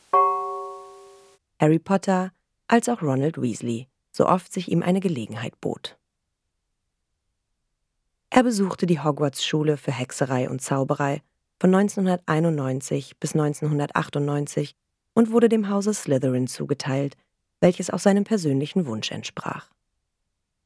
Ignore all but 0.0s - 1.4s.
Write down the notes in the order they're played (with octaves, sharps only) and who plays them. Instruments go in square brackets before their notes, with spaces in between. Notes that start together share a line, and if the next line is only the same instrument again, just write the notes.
[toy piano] G4 C#5 F#5 A#5 C#6